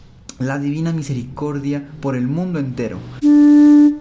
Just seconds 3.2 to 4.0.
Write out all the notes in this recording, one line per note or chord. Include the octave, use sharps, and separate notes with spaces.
D4